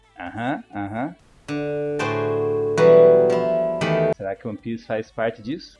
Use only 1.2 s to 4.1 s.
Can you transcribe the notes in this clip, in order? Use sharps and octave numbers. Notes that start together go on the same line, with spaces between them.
D3
A2 F#4 G#4 C5 G5 A5
B2 E3 F#3 G3 F#4
F3 E4
E2 D#3 A3 G4 B5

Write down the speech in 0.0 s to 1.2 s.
Aham, aham.